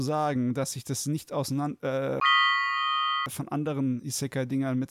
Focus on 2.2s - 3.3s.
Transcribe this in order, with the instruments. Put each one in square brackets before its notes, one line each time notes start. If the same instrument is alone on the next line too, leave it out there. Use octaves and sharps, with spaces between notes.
[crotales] C#6 D#6 F6 A#6 B6 G7